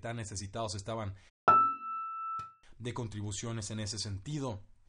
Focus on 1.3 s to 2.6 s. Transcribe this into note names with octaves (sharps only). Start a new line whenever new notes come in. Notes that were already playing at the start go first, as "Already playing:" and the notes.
E6